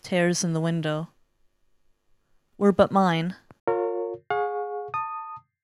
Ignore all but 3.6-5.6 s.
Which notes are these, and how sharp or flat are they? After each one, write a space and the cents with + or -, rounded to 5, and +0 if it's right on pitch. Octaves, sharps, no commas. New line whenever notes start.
F4 +30 A#4 -30 C#5 +0
G#4 +0 F5 +45 C#6 +0
A5 +20 D#6 -10